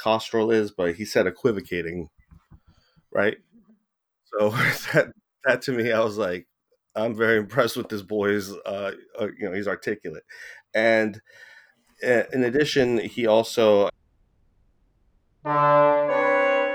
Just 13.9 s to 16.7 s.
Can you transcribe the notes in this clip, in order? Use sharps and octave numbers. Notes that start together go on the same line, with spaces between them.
D3 D4
C4 D4 B4 C#5